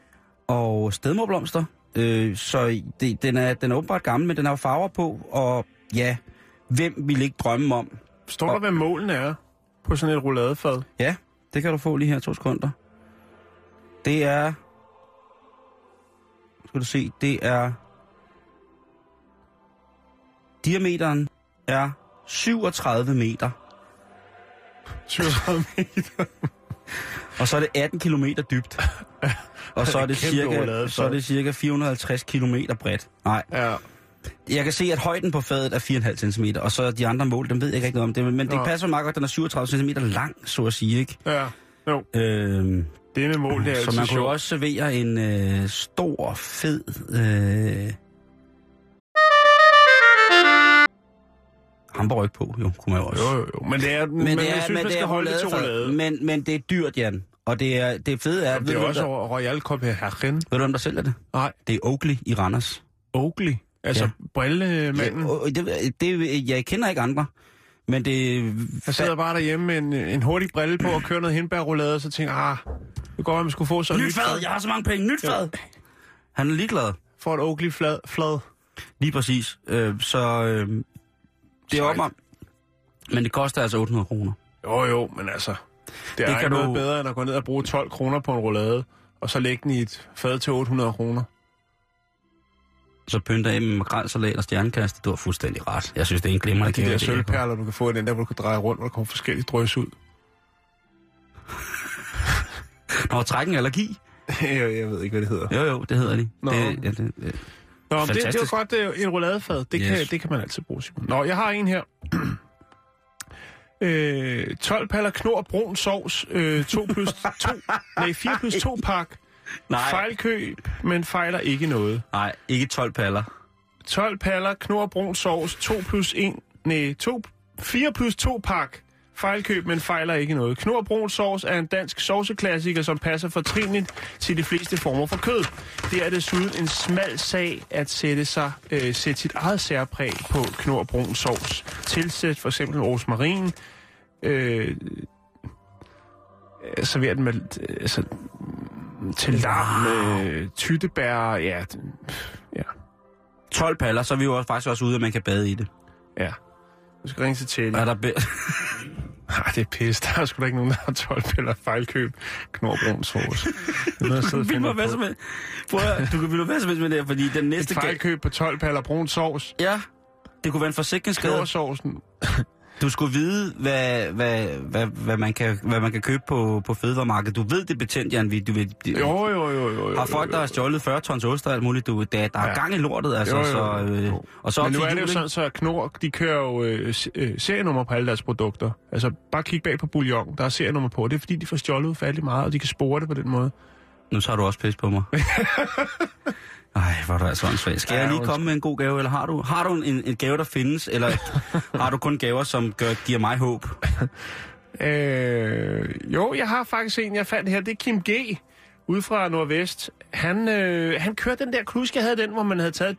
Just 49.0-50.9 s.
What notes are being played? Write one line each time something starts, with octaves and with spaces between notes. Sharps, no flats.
D#5
D5
D5
D#5
D5
C5
A#4
A4
F4
D4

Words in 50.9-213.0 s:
hamburg på, jo, kunne man jo også. Jo, jo, jo. Men det er, men, Men, det jeg er, synes, men man det skal er holde det roulade. men, men det er dyrt, Jan. Og det er det fede er, Jamen, det du, er også der, Royal Copenhagen. ved du, hvem der sælger det? Nej, Det er Oakley i Randers. Oakley. Altså Ja. ja. brillemanden. Ja, og det, det, jeg kender ikke andre, men det... Jeg sidder bare derhjemme med en, en hurtig brille på og kører noget hindbærroulade, og så tænker ah, det går, at man skulle få sådan Nyt fad! Jeg har så mange penge! Nyt fad! Han er ligeglad. For et Oakley flad. flad. Lige præcis. Øh, så øh, det er om. Men det koster altså 800 kroner. Jo, jo, men altså, det er kan ikke noget du- bedre, end at gå ned og bruge 12 kroner på en roulade, og så lægge den i et fad til 800 kroner. Så pynter jeg med makrelsalat og stjernekast. Du har fuldstændig ret. Jeg synes, det er en glimrende De der gave. sølvperler, du kan få i den der, hvor du kan dreje rundt, hvor der kommer forskellige drøs ud. Nå, træk en allergi. jeg, jeg ved ikke, hvad det hedder. Jo, jo, det hedder de. Nå. Det, ja, det, det. Nå, men det, det var Fantastisk. godt, det er en rouladefad. Det, yes. kan, det kan man altid bruge, Simon. Nå, jeg har en her. øh, 12 paller knor brun sovs, øh, 2 plus 2, nej, 4 plus 2 pak. Nej. Fejlkøb, men fejler ikke noget. Nej, ikke 12 paller. 12 paller knor brun sovs, 2 plus 1, nej, 2, 4 plus 2 pak. Fejlkøb, men fejler ikke noget. Knor brun sovs er en dansk sovseklassiker, som passer fortrinligt til de fleste former for kød. Det er desuden en smal sag at sætte, sig, øh, sætte sit eget særpræg på knor brun sovs. Tilsæt for eksempel rosmarin, øh, øh, server den med øh, altså, til lam, øh, tyttebær, ja, ja, 12 paller, så er vi jo også, faktisk også ude, at man kan bade i det. ja. Du skal ringe til Teddy. Er der be- Nej, det er pis. Der er sgu da ikke nogen, der har 12 piller fejlkøb knorbrun og Vil finder mig hvad som helst. Prøv at, du kan vil hvad som helst med det her, fordi den næste... Et fejlkøb på 12 paller brun sovs. Ja, det kunne være en forsikringsskade. Knorsovsen. Du skulle vide, hvad, hvad, hvad, hvad, man, kan, hvad man kan købe på, på fødevaremarkedet. Du ved, det er betændt, Jan. Vi- Du ved, de, Jo, jo, jo, jo. jo har folk, der har stjålet 40 tons ost og alt muligt, du, der, der er Ja. gang i lortet, altså. Jo, jo, Så, jo, øh, jo. og så Men nu er det jo sådan, så Knor, de kører jo øh, øh, serienummer på alle deres produkter. Altså, bare kig bag på bouillon, der er serienummer på. Det er fordi, de får stjålet ufattelig meget, og de kan spore det på den måde. Nu tager du også pis på mig. Ej, hvor er du altså åndssvagt. Skal Ja, jeg lige komme med en god gave, eller har du, har du en, en gave, der findes, eller har du kun gaver, som gør, giver mig håb? Øh, jo, jeg har faktisk en, jeg fandt her. Det er Kim G. ude fra Nordvest. Han, øh, han kørte den der, huske, jeg havde den, hvor man havde taget et